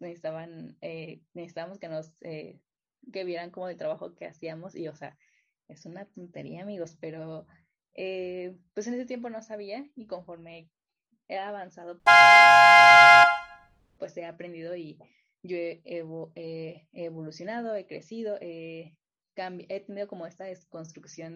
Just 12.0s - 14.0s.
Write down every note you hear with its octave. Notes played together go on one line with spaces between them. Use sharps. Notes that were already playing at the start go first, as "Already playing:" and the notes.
F5 G#5 C6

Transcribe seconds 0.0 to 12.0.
necesitaban, eh, necesitábamos que nos, eh, que vieran como el trabajo que hacíamos y, o sea, es una tontería, amigos, pero eh, pues en ese tiempo no sabía y conforme he avanzado,